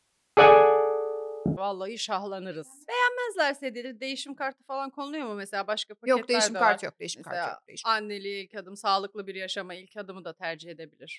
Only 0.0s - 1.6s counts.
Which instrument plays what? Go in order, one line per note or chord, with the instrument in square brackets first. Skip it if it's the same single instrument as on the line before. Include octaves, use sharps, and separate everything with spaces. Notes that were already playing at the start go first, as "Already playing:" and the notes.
[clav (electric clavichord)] G#4 A4 D5 F#5 G#5